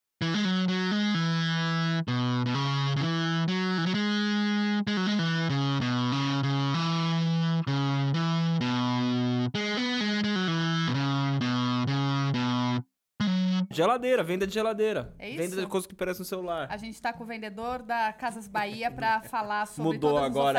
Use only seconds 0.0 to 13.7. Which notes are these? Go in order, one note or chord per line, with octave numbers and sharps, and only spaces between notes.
E3
G#3
F#3
F#3
G#3
E3
B2
B2
C#3
C#3
E3
F#3
E3
F#3
G#3
G#3
F#3
G#3
E3
C#3
B2
C#3
C#3
E3
C#3
E3
B2
G#3
B3
G#3
G#3
F#3
E3
B2
C#3
B2
C#3
B2
G#3
F#3